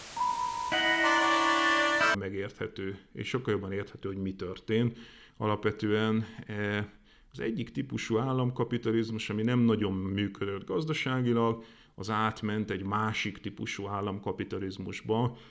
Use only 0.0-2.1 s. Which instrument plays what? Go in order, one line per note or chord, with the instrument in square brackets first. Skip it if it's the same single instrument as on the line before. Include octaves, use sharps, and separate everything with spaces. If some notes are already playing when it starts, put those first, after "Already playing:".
[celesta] A#5 B5
[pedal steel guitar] E4 F#5 [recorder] D#5
[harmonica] D4 D5 C6 [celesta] A#5
[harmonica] C#4 D4 [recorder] D5
[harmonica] A3 D#5 [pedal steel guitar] E4 [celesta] E6 F6 G6